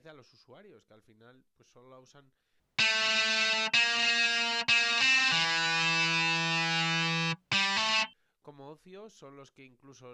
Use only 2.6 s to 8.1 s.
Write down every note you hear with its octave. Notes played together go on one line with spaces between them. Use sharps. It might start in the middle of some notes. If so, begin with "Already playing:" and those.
A3
A#3
A#3
C4
E3
G3
A3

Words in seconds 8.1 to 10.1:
como ocio, son los que incluso